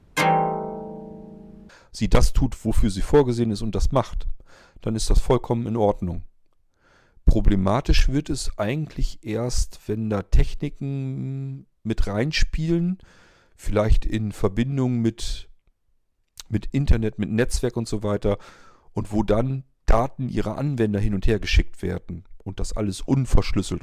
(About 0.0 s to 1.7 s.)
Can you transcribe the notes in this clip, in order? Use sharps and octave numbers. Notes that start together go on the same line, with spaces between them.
E3 G3 A3 D#4 C5 G#5